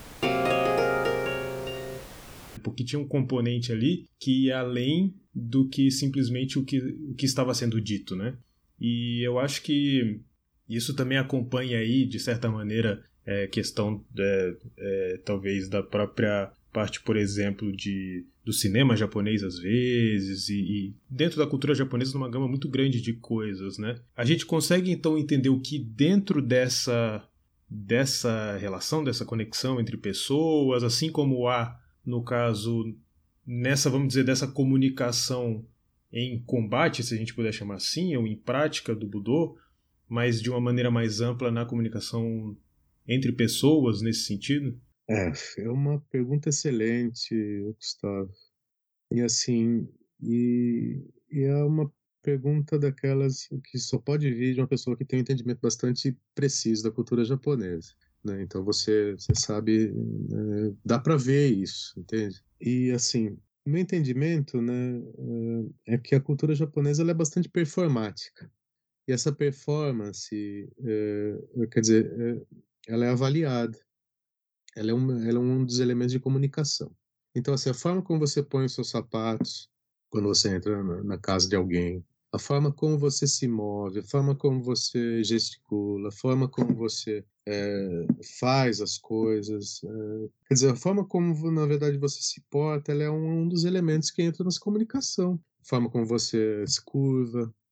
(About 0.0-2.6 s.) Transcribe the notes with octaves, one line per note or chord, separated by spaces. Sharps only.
C3 F#3 A#3 F5
D#5
C#5
G#4
A#4
A#4
C#5
A#5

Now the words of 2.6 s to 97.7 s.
Porque tinha um componente ali que ia além do que simplesmente o que, o que estava sendo dito, né? E eu acho que isso também acompanha aí, de certa maneira, é, questão é, é, talvez da própria parte, por exemplo, de do cinema japonês às vezes e, e, dentro da cultura japonesa numa gama muito grande de coisas, né? A gente consegue então entender o que dentro dessa dessa relação, dessa conexão entre pessoas, assim como há no caso nessa, vamos dizer, dessa comunicação em combate, se a gente puder chamar assim, ou em prática do Budô, mas de uma maneira mais ampla na comunicação entre pessoas nesse sentido? É, é uma pergunta excelente, Gustavo. E assim, e, e é uma pergunta daquelas que só pode vir de uma pessoa que tem um entendimento bastante preciso da cultura japonesa. Né? Então você, você sabe, né, dá para ver isso, entende? E assim, meu entendimento né, é que a cultura japonesa é bastante performática. E essa performance, é, quer dizer, é, ela é avaliada. Ela é, um, ela é um dos elementos de comunicação. Então, assim, a forma como você põe os seus sapatos quando você entra na, na casa de alguém, a forma como você se move, a forma como você gesticula, a forma como você é, faz as coisas, é, quer dizer, a forma como, na verdade, você se porta, ela é um, um dos elementos que entra nessa comunicação. A forma como você se curva,